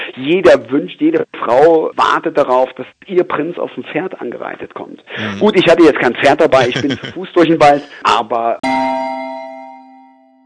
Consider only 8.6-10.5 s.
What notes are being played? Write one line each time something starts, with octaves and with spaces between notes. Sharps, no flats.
C4 E5 G5 A#5 B6 C7